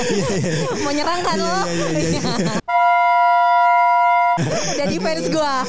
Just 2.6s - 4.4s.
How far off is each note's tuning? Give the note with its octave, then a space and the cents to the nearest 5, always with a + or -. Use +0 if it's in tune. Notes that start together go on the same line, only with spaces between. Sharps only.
F5 +0 B5 -20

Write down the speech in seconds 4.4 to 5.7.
Jadi fans gua.